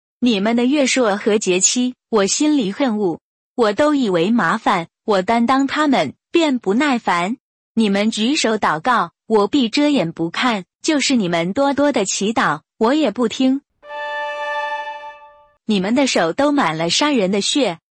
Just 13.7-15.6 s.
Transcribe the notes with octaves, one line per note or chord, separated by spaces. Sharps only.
D5 A5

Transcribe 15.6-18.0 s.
你们的手都满了杀人的血，